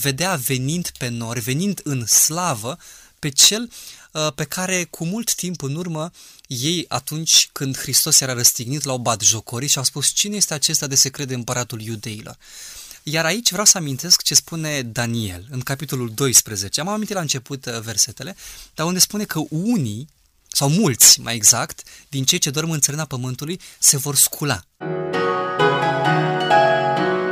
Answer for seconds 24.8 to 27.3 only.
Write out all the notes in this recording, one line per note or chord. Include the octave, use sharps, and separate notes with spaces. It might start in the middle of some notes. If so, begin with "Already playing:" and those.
Already playing: E2 D#3 F#3
B2 F#3 C#4 A#4 C#5
E2 C#3 F#3 C#4 G#4 B4
E5 G#5
D#3 F#3 A#3 D#4 F#5 A#5
F#5
C#3 F#3 A#3 E5 G#5
A#2 F#3 B3 D#4